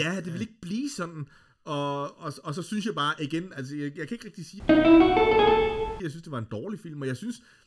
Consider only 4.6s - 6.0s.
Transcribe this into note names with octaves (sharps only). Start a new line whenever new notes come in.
D#4
E4
F#4
A4
A4
G#4
A4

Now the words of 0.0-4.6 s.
Ja, det vil ikke blive sådan. Og, og, og så synes jeg bare, igen, altså jeg, jeg kan ikke rigtig sige,